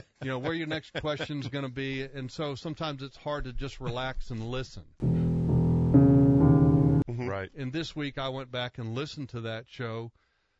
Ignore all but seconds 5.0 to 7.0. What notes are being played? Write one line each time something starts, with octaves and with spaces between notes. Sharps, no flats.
E1
E1
C#3
D#2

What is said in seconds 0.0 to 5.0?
you know where your next question's going to be. And so sometimes it's hard to just relax and listen.